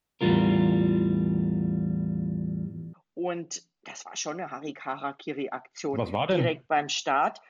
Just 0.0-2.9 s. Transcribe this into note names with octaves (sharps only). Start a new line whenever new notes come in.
E2 A2 E3 G3 F4 A#4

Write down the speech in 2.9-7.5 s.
und das war schon eine Harikarakiri-Aktion. Was war denn? Direkt beim Start.